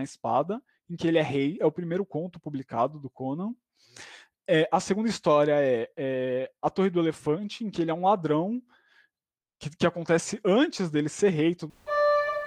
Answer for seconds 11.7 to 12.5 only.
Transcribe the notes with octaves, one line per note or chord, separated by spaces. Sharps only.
D5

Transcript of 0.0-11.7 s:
Espada, em que ele é rei, é o primeiro conto publicado do Conan. É, a segunda história é, é, A Torre do Elefante, em que ele é um ladrão que, que, acontece antes dele ser rei.